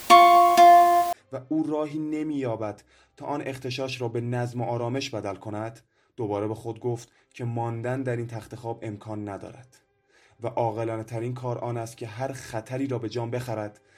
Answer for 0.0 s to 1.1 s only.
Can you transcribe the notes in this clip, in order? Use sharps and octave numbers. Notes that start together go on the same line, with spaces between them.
F4 C#6
F4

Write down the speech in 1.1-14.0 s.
و او راهی نمییابد تا آن اختشاش را به نظم و آرامش بدل کند دوباره به خود گفت که ماندن در این تخت خواب امکان ندارد. و عاقلانه ترین کار آن است که هر خطری را به جان بخرد